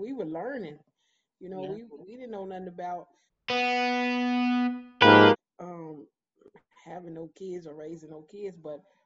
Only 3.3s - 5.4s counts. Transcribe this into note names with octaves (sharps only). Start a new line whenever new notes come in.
B3
G#2 F3 A#3 G4 B4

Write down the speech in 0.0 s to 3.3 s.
We were learning, you know, Yeah. we we didn't know nothing about